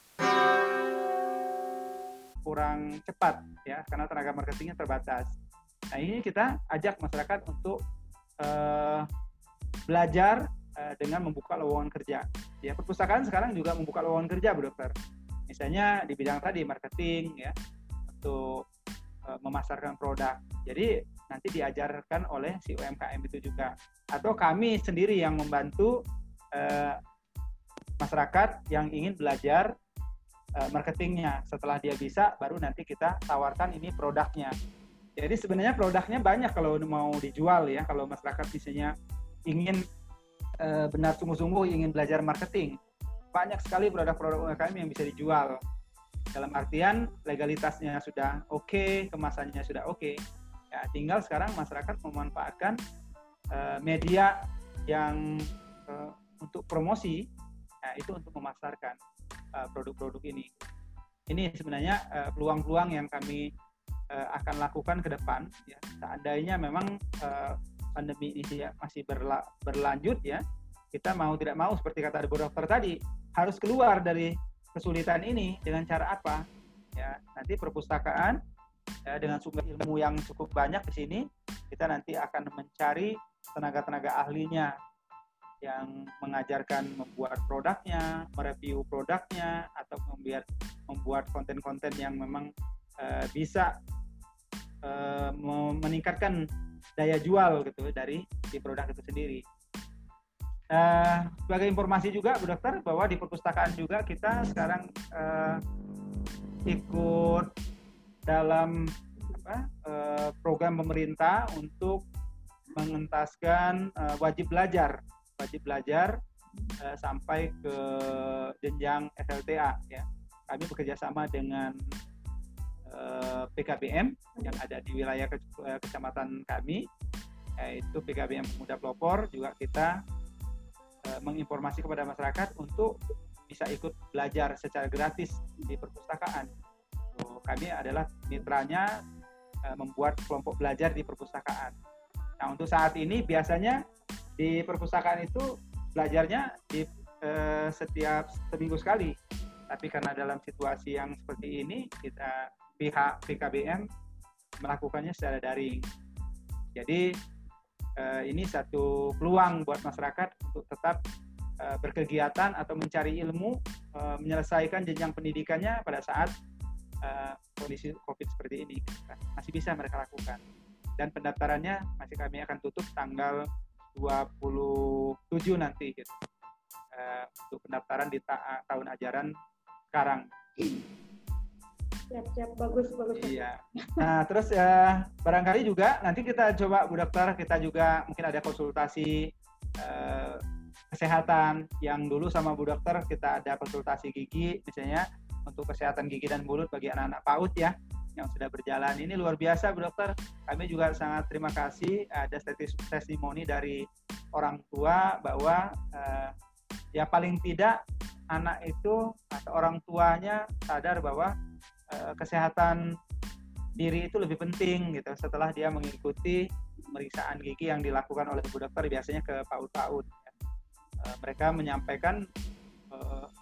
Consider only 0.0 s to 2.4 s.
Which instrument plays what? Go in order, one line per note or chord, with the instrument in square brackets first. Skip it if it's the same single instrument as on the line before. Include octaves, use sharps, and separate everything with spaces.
[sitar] G3 C4 F#4